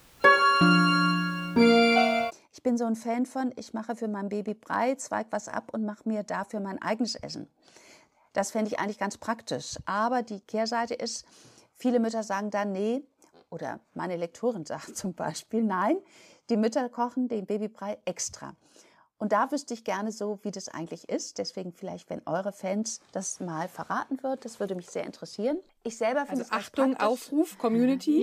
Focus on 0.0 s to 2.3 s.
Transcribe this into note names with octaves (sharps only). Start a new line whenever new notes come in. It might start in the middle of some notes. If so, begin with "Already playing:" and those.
G4 C#5 F6
F3 D4
A#3 F5 D7
E5 F#5